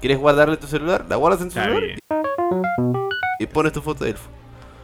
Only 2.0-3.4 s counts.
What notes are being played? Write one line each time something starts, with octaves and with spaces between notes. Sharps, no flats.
D#4
C#5
F4
F#3
F5
B2
G4
F#6
F#5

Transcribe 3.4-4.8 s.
y pones tu foto de elfo.